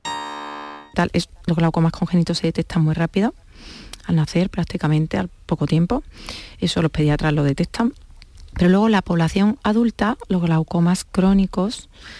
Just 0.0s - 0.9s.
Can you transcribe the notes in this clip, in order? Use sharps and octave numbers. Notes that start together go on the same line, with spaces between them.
D2 A#5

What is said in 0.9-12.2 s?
tal, es, los glaucomas congénitos se detectan muy rápido, al nacer prácticamente, al poco tiempo. Eso los pediatras lo detectan. Pero luego la población adulta, los glaucomas crónicos,